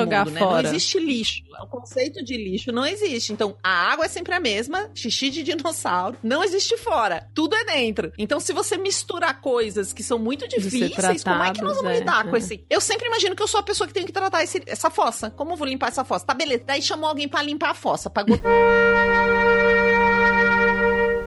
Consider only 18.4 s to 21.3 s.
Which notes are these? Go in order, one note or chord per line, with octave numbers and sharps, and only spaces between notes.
G3 A#4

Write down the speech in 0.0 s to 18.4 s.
jogar mundo, né? fora. Não existe lixo. O conceito de lixo não existe. Então, a água é sempre a mesma, xixi de dinossauro, não existe fora. Tudo é dentro. Então, se você misturar coisas que são muito difíceis, como é que nós vamos é, lidar com é. esse? Eu sempre imagino que eu sou a pessoa que tem que tratar esse- essa fossa. Como eu vou limpar essa fossa? Tá, beleza. Daí chamou alguém pra limpar a fossa. Pagou